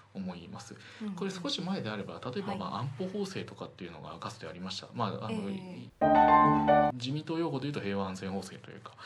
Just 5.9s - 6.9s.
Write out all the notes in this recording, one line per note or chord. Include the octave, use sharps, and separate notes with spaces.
D2 D3 D#5 G5
F#5 A5
A5 C6
D2 D3
D5 F#5